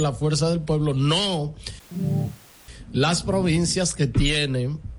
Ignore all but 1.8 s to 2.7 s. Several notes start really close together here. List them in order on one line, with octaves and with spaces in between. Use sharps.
F3 G3 D3 A2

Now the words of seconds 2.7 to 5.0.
las provincias que tienen